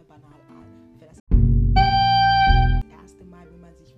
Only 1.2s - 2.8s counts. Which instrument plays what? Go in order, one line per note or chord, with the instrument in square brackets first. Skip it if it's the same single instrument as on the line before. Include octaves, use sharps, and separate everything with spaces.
[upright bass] F#1 B2
[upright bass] A#1 [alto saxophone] G5
[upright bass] E1 B1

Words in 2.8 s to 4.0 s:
erste Mal, wenn man sich